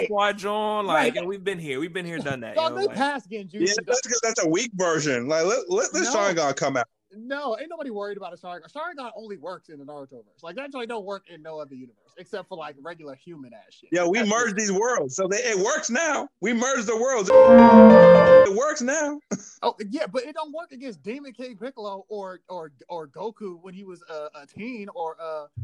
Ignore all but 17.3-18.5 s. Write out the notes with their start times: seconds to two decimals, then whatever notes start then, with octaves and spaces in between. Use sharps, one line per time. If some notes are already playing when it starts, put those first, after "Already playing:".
Already playing: A4 A#4 C5
17.44 A#3 C5
17.58 A#4
17.67 A3 C5
17.89 F3 D5
18.03 C5
18.15 D5
18.26 C5